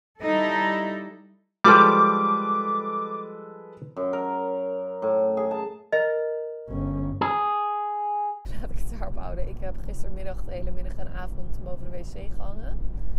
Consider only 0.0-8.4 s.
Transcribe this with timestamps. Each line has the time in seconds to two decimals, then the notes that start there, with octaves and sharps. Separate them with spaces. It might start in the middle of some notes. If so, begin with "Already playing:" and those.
0.21 G3 D#4 E4 A4
1.64 F3 G3 G#3 A4 B4 D6
3.96 F#2
4.13 A#4
5.02 A2
5.37 G#4
5.51 A5
5.92 A#4 D#5
6.68 G1 C#4
7.21 G#4